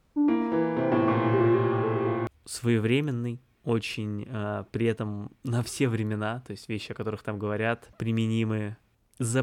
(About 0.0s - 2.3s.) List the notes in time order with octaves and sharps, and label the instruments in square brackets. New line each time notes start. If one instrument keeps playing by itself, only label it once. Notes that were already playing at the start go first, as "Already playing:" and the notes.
[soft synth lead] D4
[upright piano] A#3 [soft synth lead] E4
[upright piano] E3
C3
A2
A#2
[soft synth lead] G4
F4
G4
G4
A4
G4
F4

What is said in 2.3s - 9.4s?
своевременный, очень э, при этом на все времена, то есть вещи, о которых там говорят, применимы за